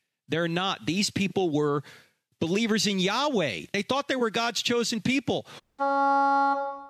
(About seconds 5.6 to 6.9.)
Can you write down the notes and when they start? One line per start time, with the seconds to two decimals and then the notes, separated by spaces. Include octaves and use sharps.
5.80 C#4